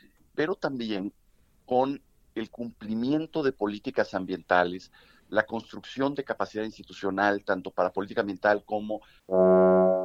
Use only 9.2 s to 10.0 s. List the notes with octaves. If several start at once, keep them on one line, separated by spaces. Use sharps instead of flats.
F#2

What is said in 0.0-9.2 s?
pero también con el cumplimiento de políticas ambientales, la construcción de capacidad institucional, tanto para política ambiental como